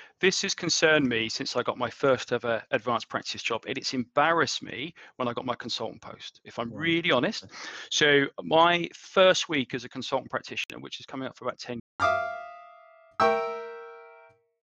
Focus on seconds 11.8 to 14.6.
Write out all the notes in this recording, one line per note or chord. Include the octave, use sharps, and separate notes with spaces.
E5 F5 D6 D#6 F6
A#4 E5 G5 C#6 E6